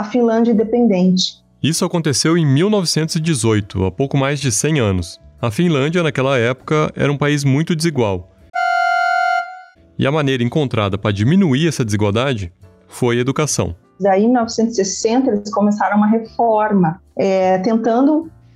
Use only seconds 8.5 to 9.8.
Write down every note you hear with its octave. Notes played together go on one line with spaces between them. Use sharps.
F5 F#5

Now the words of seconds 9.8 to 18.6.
e a maneira encontrada para diminuir essa desigualdade foi a educação. Daí, em 1960, eles começaram uma reforma, é, tentando